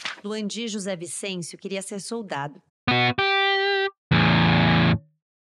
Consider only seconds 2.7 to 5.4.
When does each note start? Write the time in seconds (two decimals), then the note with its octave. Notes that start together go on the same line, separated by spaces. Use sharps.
2.88 B3 F#4
3.19 G4
4.11 E2 A2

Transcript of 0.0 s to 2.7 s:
Luandi José Vicêncio queria ser soldado.